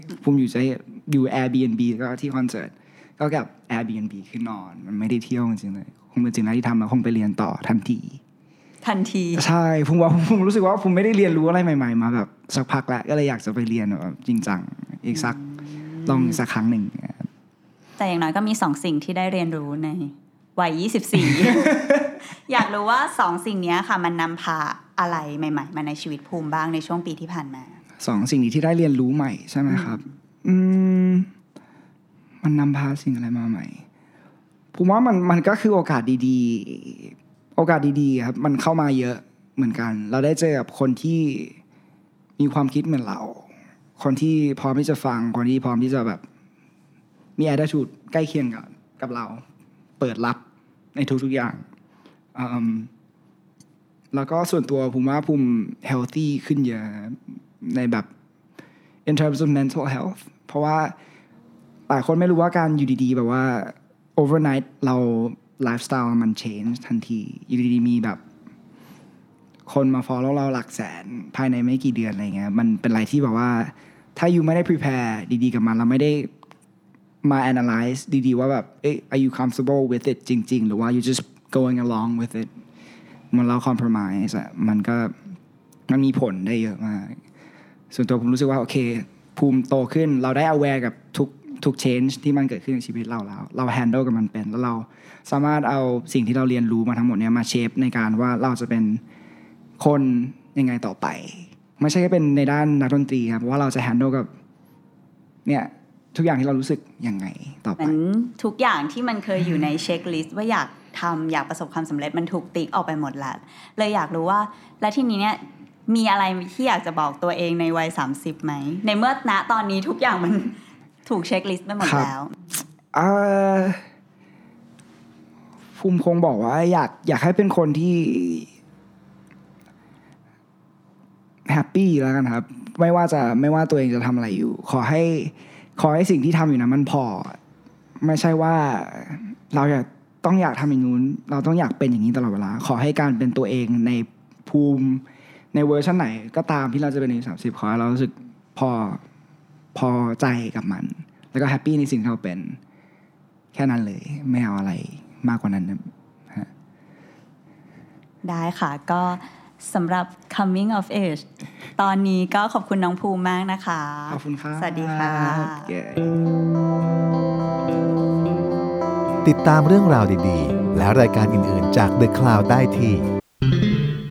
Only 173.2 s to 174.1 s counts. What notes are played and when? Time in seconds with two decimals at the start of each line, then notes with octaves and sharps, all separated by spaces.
173.42 C3
173.52 F3
173.62 G#3
173.72 D3